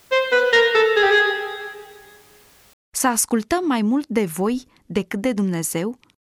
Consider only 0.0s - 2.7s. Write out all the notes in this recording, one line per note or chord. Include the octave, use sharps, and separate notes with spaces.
C5
B4
A#4
A4
G#4
G4
G#4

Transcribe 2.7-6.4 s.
să ascultăm mai mult de voi decât de Dumnezeu?